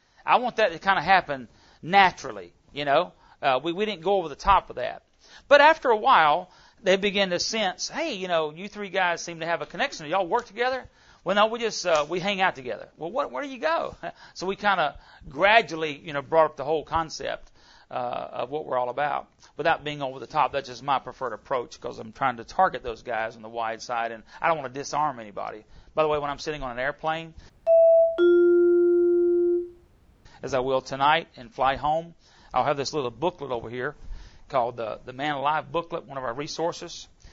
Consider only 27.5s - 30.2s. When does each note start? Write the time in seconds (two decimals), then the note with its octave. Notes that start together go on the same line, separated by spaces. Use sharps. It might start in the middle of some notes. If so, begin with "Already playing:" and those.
27.67 E5
28.18 F4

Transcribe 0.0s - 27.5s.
I want that to kind of happen naturally, you know. Uh, we, we didn't go over the top of that. But after a while, they began to sense, hey, you know, you three guys seem to have a connection. Y'all work together? Well, no, we just uh, we hang out together. Well, what, where do you go? So we kind of gradually, you know, brought up the whole concept uh, of what we're all about without being over the top. That's just my preferred approach because I'm trying to target those guys on the wide side, and I don't want to disarm anybody. By the way, when I'm sitting on an airplane,